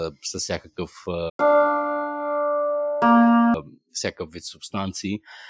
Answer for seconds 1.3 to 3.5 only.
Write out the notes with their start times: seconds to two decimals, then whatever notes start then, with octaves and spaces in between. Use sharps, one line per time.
1.39 D4 F5
3.02 A#3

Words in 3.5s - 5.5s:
всякакъв вид субстанции